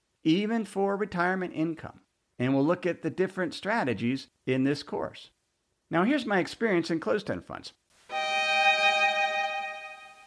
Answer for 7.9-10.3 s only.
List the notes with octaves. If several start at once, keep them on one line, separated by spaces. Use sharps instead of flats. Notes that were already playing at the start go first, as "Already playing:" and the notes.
D#5 G5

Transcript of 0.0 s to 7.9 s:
even for retirement income. And we'll look at the different strategies in this course. Now, here's my experience in closed end funds.